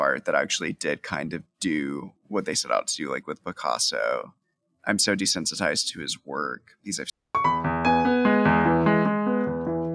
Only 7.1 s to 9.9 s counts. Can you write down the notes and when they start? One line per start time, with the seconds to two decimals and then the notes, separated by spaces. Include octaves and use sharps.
7.35 C#6
7.44 E2 B5
7.64 E2
7.85 B3 G#5
8.05 B3
8.25 G#3
8.45 E2
8.65 E3
8.86 G#3
9.06 G#3
9.26 B3
9.46 E2
9.67 E3